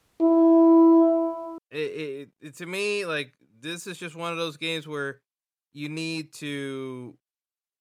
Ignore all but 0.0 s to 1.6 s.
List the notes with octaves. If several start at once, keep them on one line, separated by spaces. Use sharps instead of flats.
E4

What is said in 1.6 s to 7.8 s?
It, it, it. To me, like this is just one of those games where you need to